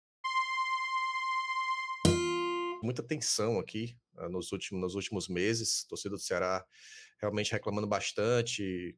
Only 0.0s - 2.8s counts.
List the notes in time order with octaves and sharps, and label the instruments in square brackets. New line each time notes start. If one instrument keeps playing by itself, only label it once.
[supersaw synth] C6
[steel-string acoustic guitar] F4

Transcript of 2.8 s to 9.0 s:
muita tensão aqui uh, nos, últimos, nos últimos meses. torcida do Ceará realmente reclamando bastante,